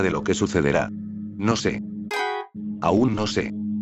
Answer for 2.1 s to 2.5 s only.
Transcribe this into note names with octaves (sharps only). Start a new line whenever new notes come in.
F#4 G#4 G5 B5